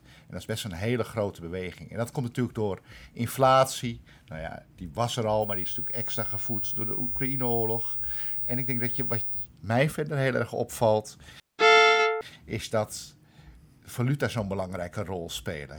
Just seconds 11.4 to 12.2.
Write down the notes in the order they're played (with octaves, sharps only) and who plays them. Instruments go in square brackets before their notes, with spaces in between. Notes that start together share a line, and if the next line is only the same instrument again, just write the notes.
[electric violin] A4 F5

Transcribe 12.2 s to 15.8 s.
is dat valuta zo'n belangrijke rol spelen.